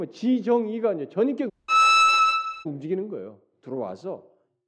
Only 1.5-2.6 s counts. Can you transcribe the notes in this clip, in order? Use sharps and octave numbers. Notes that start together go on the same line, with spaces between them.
E6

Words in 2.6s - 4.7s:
움직이는 거예요. 들어와서